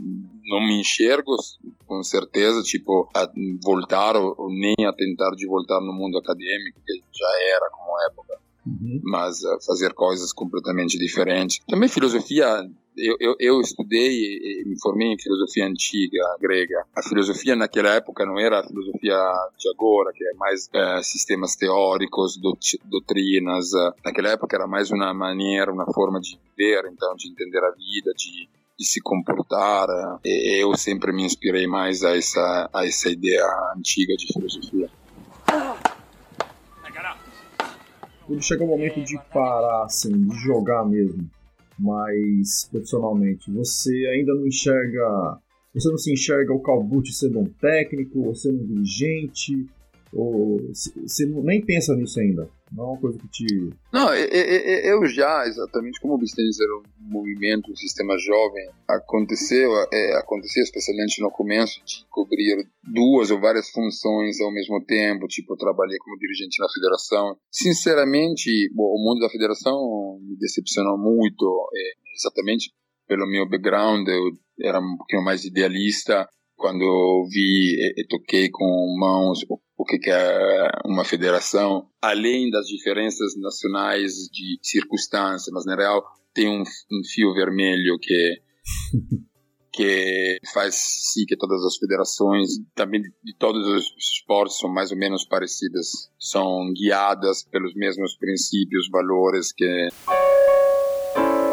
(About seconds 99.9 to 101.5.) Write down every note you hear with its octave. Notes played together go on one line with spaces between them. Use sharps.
C#5 D5 F#5 G5 C#6
C#6
C#4 E4 A4 C5 D5